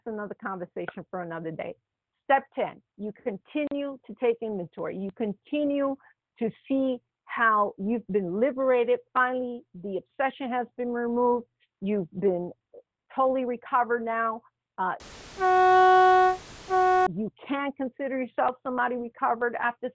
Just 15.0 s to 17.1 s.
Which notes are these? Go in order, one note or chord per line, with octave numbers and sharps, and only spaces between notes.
F#4
F#4